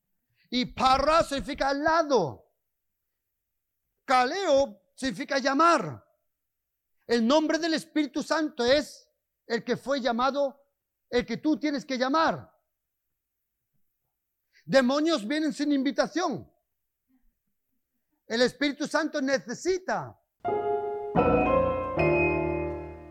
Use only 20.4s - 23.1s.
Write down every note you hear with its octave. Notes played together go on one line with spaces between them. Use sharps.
G#4 F5
F1 A#1 B4 F#5 E6 D#7
C5 C#5 C6
D#2 F4 D5 E5 C7 D#7